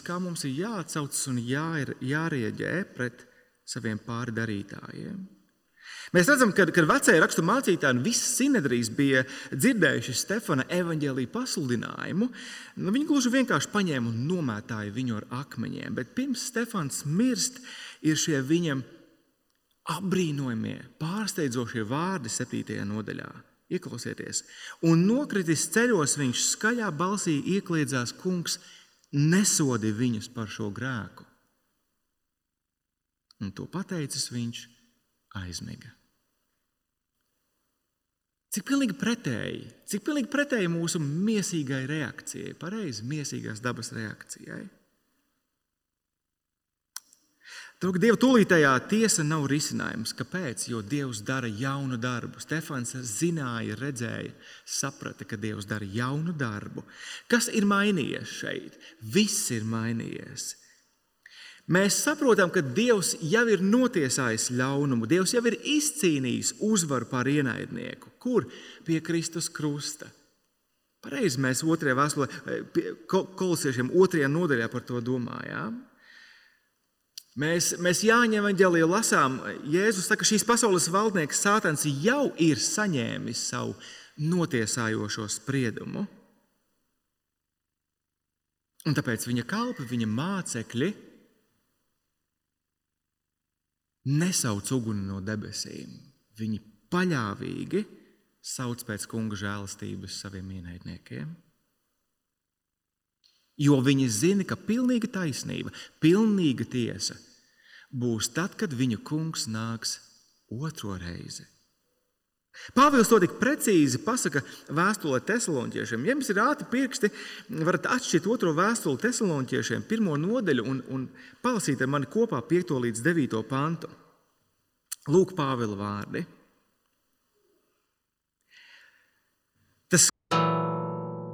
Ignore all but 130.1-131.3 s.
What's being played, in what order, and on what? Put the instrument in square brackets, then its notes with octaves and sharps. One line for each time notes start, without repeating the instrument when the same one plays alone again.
[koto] A#2 E3 F#3 A3